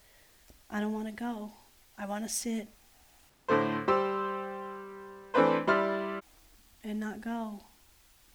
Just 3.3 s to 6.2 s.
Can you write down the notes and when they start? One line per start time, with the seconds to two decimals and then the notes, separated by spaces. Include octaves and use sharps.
3.48 A2 D3 A3 C5
3.88 G3 G4 C5 E6
5.34 E3 A3 C4 D4 B4 C5
5.67 G3 E4 D5 C6 F6